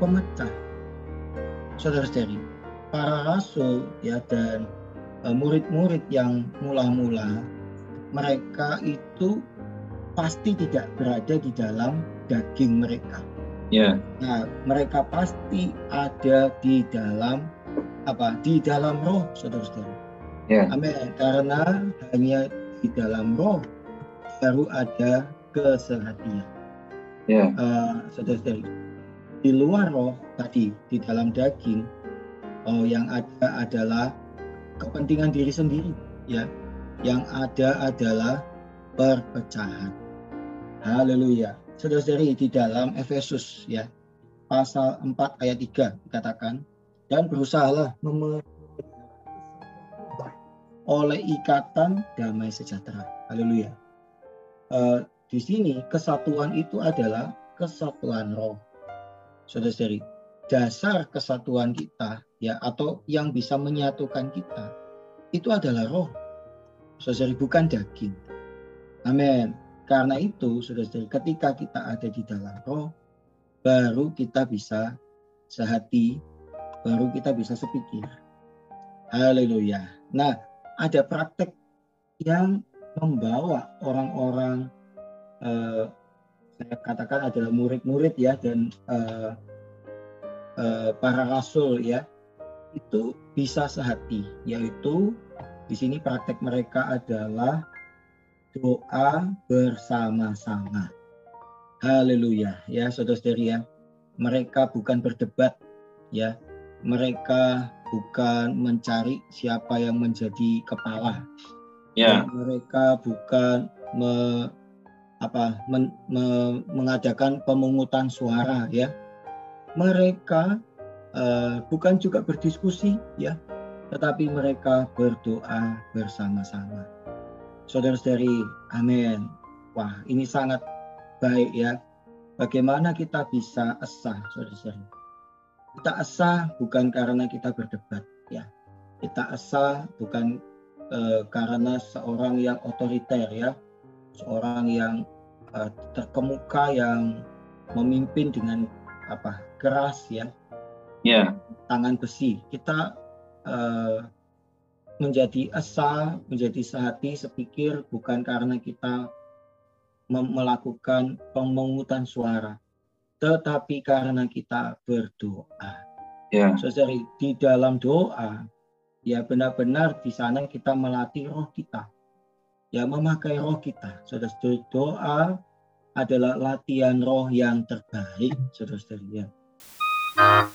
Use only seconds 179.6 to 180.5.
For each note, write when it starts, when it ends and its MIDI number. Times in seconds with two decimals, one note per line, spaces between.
179.80 180.08 87
180.17 180.40 44
180.17 180.40 65
180.17 180.40 75
180.17 180.40 87
180.17 180.40 91